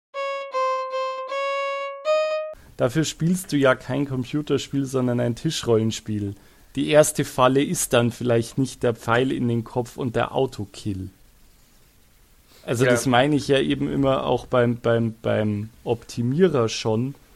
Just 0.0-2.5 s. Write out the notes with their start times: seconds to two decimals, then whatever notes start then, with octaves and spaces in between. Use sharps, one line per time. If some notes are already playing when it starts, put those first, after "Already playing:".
0.15 C#5
0.53 C5
0.91 C5
1.29 C#5
2.05 D#5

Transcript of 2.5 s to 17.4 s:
dafür spielst du ja kein Computerspiel, sondern ein Tischrollenspiel die erste Falle ist dann vielleicht nicht der Pfeil in den Kopf und der Autokill. Also ja. das meine ich ja eben immer auch beim, beim, beim Optimierer schon.